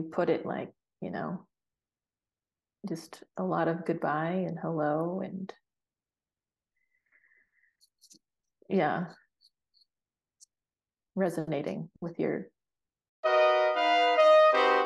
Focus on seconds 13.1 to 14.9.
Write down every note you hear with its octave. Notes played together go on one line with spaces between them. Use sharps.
F#4 A#4 B4 D#5
D#4 B4 F5
D#5
C4 D#4 F#4 G4 B4 C5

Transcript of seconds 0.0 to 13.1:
put it, like, you know, just a lot of goodbye and hello and yeah, resonating with your